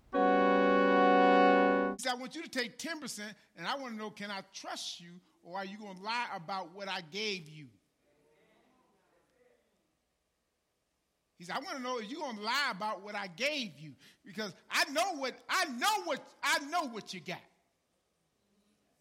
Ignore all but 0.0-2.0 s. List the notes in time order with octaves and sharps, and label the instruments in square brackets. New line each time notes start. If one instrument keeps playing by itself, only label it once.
[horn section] G3 B3 C#4 F#4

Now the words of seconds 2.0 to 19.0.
said, I want you to take 10%, and I want to know, can I trust you, or are you going to lie about what I gave you? He said, I want to know if you're going to lie about what I gave you. Because I know what, I know what, I know what you got.